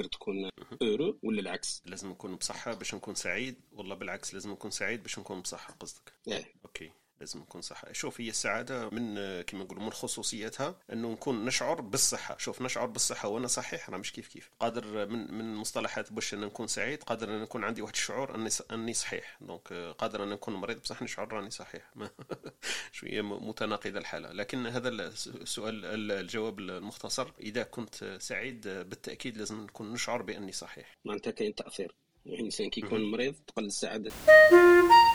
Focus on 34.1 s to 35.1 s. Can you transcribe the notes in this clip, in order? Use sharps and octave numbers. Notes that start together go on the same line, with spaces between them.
D#5
F4
A#5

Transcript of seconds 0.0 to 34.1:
تكون heureux ولا العكس؟ لازم نكون بصحة باش نكون سعيد والله بالعكس لازم نكون سعيد باش نكون بصحة قصدك. إيه. okay. لازم نكون صح شوف هي السعادة من كما نقولوا من خصوصياتها أنه نكون نشعر بالصحة. شوف نشعر بالصحة وأنا صحيح راه مش كيف كيف. قادر من من مصطلحات باش أن نكون سعيد قادر أن نكون عندي واحد الشعور أني أني صحيح. donc قادر أن نكون مريض بصح نشعر راني صحيح. شوية متناقضة الحالة. لكن هذا السؤال الجواب المختصر إذا كنت سعيد بالتأكيد لازم نكون نشعر بأني صحيح. معناتها كاين تأثير. الإنسان كي يكون مريض تقل السعادة